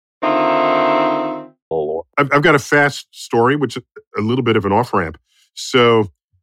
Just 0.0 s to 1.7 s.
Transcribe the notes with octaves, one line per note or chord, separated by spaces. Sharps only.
D3 D#3 C4 D#4 F4 E5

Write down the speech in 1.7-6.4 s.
Or, I've, I've got a fast story, which is a little bit of an off ramp. So